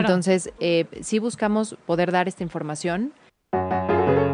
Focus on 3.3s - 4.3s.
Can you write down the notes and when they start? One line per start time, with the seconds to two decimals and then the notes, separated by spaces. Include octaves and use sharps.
3.53 F#2 F#4
3.71 F#2 F#4
3.89 F#2 F4 G#4
3.98 F#4 A4
4.07 C#3 G#4 B4
4.16 A4 C#5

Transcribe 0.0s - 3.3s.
Entonces, eh, sí buscamos poder dar esta información